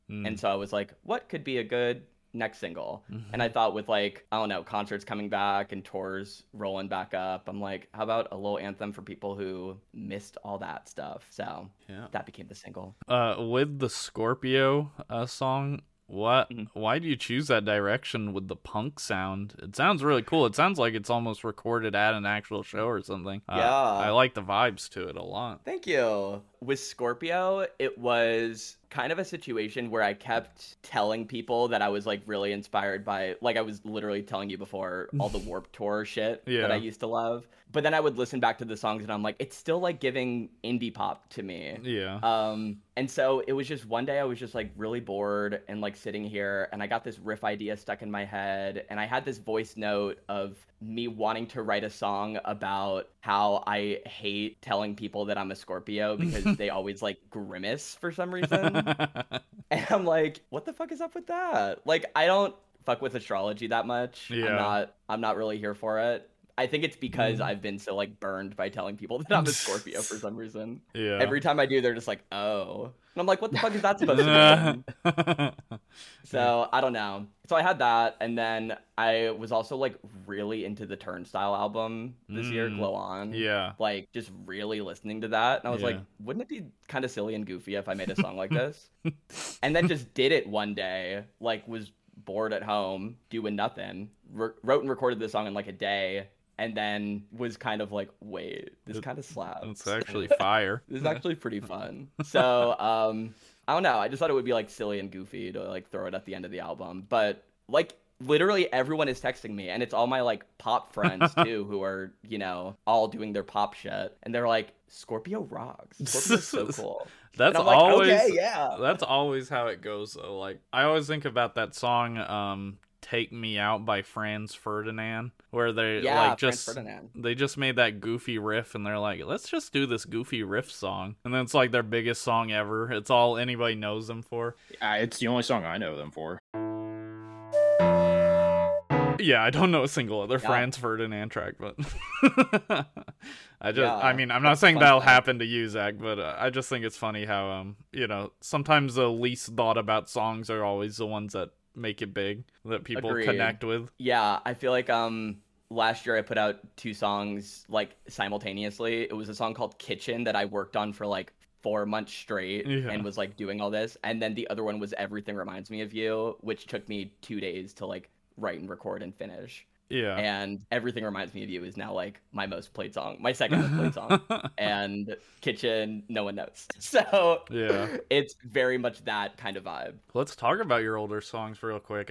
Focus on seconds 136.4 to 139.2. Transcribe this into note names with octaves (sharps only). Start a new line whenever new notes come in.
A2
D5
F2
D#2 C#3 B3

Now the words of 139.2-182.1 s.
Yeah, I don't know a single other Yeah. Franz Ferdinand track, but I just, Yeah, I mean, I'm not saying that'll fact. happen to you, Zach, but uh, I just think it's funny how, um, you know, sometimes the least thought about songs are always the ones that make it big that people Agreed. connect with. Yeah, I feel like um last year I put out two songs like simultaneously. It was a song called Kitchen that I worked on for like four months straight Yeah. and was like doing all this. And then the other one was Everything Reminds Me of You, which took me two days to like write and record and finish. Yeah. And Everything Reminds Me of You is now like my most played song, my second most played song. and Kitchen, no one knows. So Yeah. it's very much that kind of vibe. Let's talk about your older songs real quick.